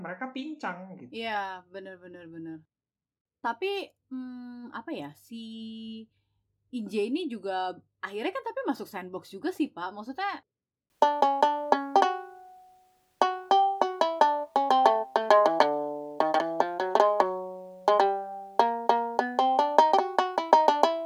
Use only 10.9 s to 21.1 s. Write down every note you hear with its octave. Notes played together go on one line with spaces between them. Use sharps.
D4
C#4
D4
C#4
G4
F#4
F#4
G4
F#4
E4
D4
C#4
C4
A3
A3
G#3
E3
D3
D#3
D#3
E3
F3
F#3
A3
G#3
F#3
G#3
G3
A#3
A#3
B3
C4
D4
D#4
G4
F#4
F#4
E4
D#4
D4
E4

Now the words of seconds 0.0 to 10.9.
mereka pincang gitu Iya, bener bener bener. Tapi hmm, apa ya si Inje ini juga akhirnya kan tapi masuk sandbox juga sih Pak. Maksudnya